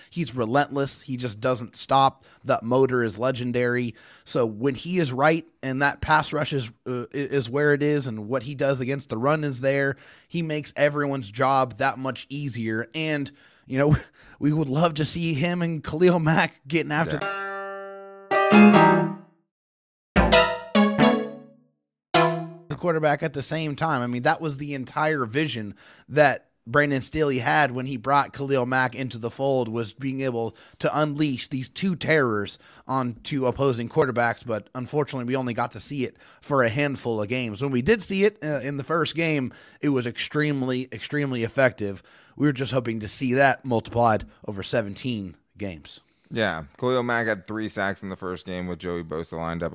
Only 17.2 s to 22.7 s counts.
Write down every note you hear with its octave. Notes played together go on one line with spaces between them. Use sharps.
G3
G4 D5 D#5
B2 G#3 F4 G#5
E3 F#3 G3 D#4 G4
A1 F3 G3
B4 D#5 E5 A5 A#5 F6
G#3 C#5
D3 A3 B3 C#5
E3 E4 F4